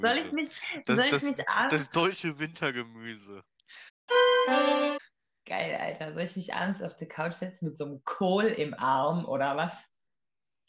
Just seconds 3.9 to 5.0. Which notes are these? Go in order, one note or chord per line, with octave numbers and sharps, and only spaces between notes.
B4 C6 G6
C4 D4 C#5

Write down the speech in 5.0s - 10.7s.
geil, Alter, soll ich mich abends auf die Couch setzen mit so einem Kohl im Arm oder was?